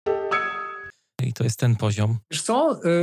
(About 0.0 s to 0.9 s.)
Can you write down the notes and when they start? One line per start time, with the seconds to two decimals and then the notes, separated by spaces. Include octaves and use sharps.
0.06 G4 A4 D#5
0.31 D#6 E6 G#6 C#7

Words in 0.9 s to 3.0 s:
I to jest ten poziom. Wiesz co,